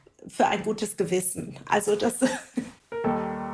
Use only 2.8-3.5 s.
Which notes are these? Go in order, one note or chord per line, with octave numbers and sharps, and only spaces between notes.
A#4
D#2 D#3 G3 A4